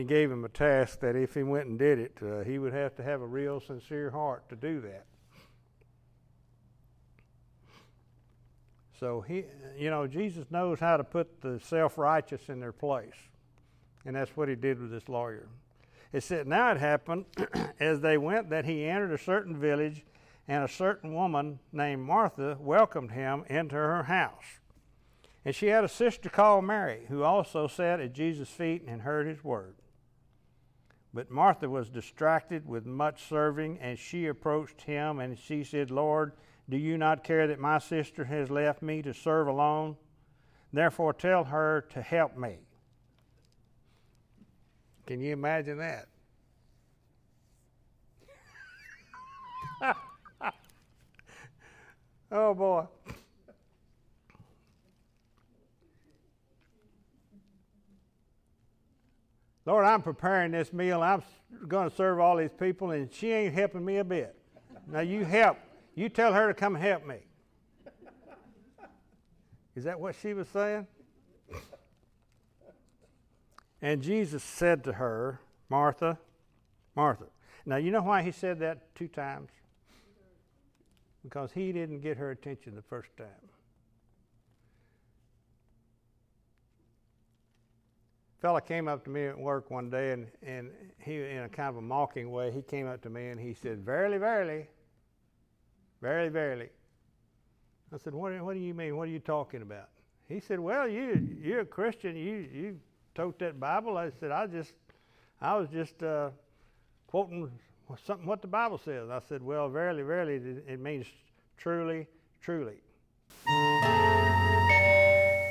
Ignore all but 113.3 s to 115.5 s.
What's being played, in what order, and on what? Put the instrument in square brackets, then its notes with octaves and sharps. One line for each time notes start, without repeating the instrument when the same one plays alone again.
[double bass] D3 [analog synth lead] A#5
[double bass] F#2 A#2 [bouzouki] A3 C4 G#4
[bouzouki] G3 [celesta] C#7